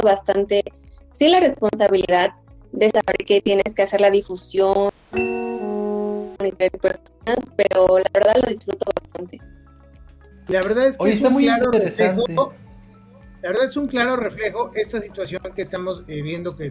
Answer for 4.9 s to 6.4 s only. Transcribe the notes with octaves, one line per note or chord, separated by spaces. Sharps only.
A#3 F#4 E7
G#3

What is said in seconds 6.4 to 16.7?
entre personas, pero la verdad lo disfruto bastante. La verdad es que está muy interesante. La verdad es un claro reflejo esta situación que estamos eh, viendo, que